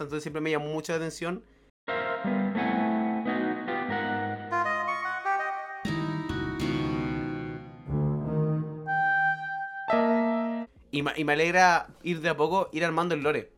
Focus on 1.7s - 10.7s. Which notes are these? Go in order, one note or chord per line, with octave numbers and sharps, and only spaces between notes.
A#4 C5 E5 F5
G3 B3
A3 C4 E4 F#5 G#5
B3 D#4 F#4
B3 F4 G4
G#2 A#4 F#5
F4
D#5
C#6
F#5
G4
D#5
D#3 G3 G#3 D#4 E4 A#5
D#1 C#2 F#2 F#4
C#2 B2 D#3 F3
D2
D#3
G5
A#3 D#5 E5 A5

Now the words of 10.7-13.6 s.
Y me, y me alegra ir de a poco, ir armando el lore.